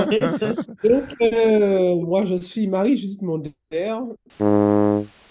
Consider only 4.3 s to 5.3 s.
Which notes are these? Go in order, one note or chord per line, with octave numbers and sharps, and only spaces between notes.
G#2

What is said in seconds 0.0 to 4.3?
Donc, moi, je suis Marie-Judith Mondaire.